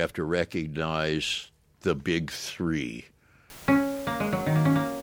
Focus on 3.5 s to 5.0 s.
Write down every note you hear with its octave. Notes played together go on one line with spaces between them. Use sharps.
C#4
A#3
G#3
F#3
D#3
A#3
C#4
A#3